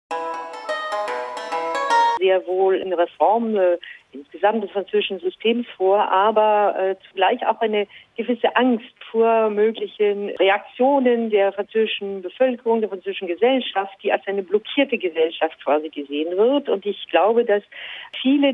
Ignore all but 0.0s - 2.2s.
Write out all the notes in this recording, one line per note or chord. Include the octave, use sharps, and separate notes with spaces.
E3
F#4
A4
D#5
G#3
B2
A3
E3
C#5
A#4